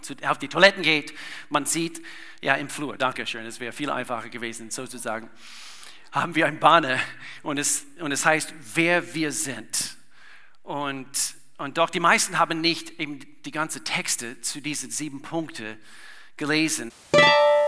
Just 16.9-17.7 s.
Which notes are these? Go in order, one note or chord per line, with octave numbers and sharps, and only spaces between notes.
D5 E5 A5 A#5